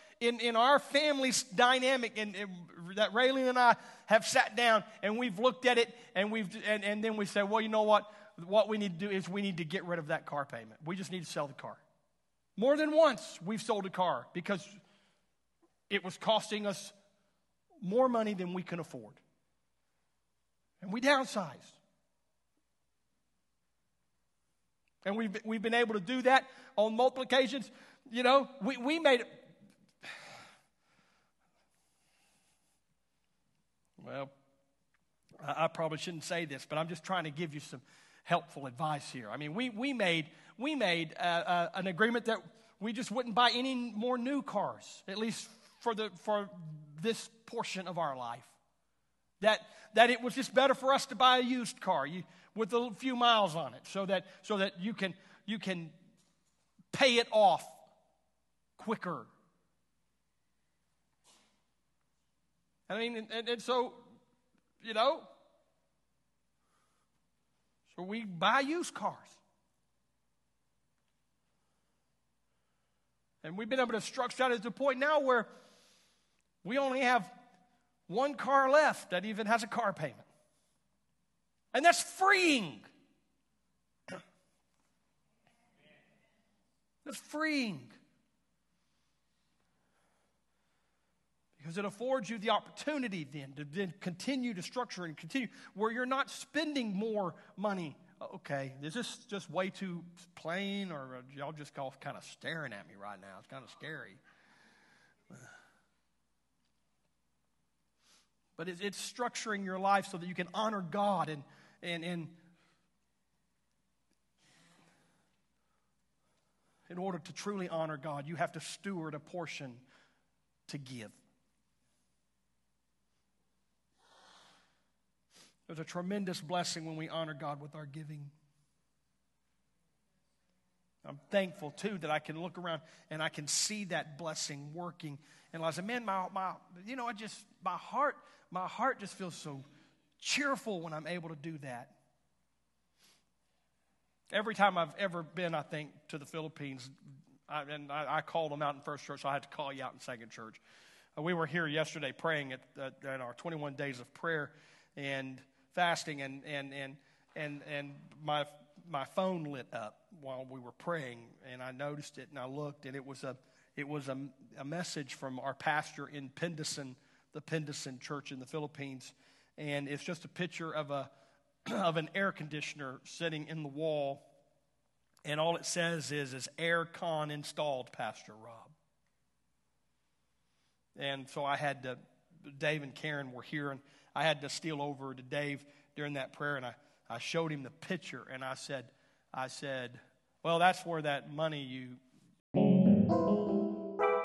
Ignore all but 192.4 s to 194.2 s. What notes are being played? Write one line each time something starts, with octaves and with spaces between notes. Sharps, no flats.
C#3 F3 F#3 G#3
G2 A#2 F3 G3
E4 F4 B4 C5
G#3
G3 E4
G#4 B4 E5 G5 B5 D6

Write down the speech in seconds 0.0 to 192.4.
in, in our family's dynamic, and, and that Raylan and I have sat down and we've looked at it, and we've and, and then we say, well, you know what? What we need to do is we need to get rid of that car payment. We just need to sell the car. More than once, we've sold a car because it was costing us more money than we can afford. And we downsized. And we've, we've been able to do that on multiple occasions. You know, we, we made it. Well, I, I probably shouldn't say this, but I'm just trying to give you some helpful advice here. I mean, we, we made, we made uh, uh, an agreement that we just wouldn't buy any more new cars, at least for, the, for this portion of our life. That, that it was just better for us to buy a used car you, with a few miles on it so that, so that you, can, you can pay it off quicker. I mean, and, and so, you know, so we buy used cars. And we've been able to structure out to the point now where we only have one car left that even has a car payment. And that's freeing. That's freeing. Because it affords you the opportunity then to then continue to structure and continue where you're not spending more money. Okay, is this just way too plain or y'all just all kind of staring at me right now? It's kind of scary. But it's, it's structuring your life so that you can honor God and, and, in order to truly honor God, you have to steward a portion to give. There's a tremendous blessing when we honor God with our giving. I'm thankful too that I can look around and I can see that blessing working. And I said, man, my, my, you know, I just, my heart, my heart just feels so cheerful when I'm able to do that. Every time I've ever been, I think, to the Philippines, I, and I, I, called them out in First Church, so I had to call you out in Second Church. Uh, we were here yesterday praying at, at, at, our 21 days of prayer and fasting, and, and, and, and, and my, my phone lit up while we were praying, and I noticed it, and I looked, and it was a, it was a, a message from our pastor in Pendasan, the Pendasan Church in the Philippines, and it's just a picture of a of an air conditioner sitting in the wall, and all it says is, is air con installed, Pastor Rob. And so I had to, Dave and Karen were here, and I had to steal over to Dave during that prayer, and I, I showed him the picture, and I said, I said, well, that's where that money you,